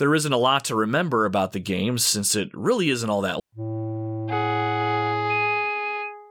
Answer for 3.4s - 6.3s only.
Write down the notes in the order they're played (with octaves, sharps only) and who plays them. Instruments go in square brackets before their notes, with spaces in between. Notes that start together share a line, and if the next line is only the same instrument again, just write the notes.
[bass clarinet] A2
[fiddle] G#4 [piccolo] F#5
[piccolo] D#7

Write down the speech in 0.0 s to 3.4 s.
There isn't a lot to remember about the game since it really isn't all that